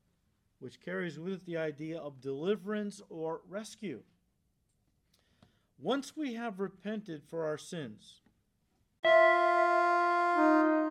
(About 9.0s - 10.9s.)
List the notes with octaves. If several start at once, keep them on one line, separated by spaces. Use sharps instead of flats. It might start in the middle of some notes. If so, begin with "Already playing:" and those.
F4 E5
D#4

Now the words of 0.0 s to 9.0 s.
which carries with it the idea of deliverance or rescue. Once we have repented for our sins